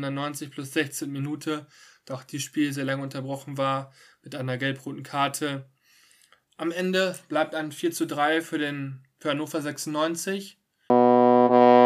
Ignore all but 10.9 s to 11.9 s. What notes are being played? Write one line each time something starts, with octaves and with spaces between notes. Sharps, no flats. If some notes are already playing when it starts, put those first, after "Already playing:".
Already playing: B2
B2